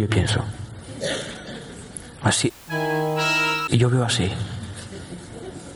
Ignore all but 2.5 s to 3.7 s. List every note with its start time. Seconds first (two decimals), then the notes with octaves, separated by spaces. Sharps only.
2.70 D#3 E4 G#5
3.18 E4 A#4 E6